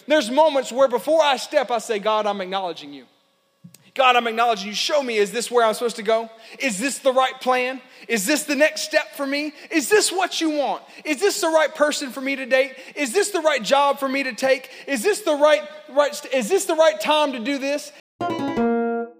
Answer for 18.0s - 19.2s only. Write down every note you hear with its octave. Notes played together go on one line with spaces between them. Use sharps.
F4
E4
C#4
E4
A#3